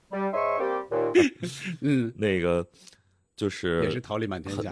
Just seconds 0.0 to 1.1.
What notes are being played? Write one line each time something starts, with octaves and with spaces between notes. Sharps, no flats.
G3
G#2 D#4 C#5 E5 C6 C#6
G3 A#3 C4 G4
D#2 A#2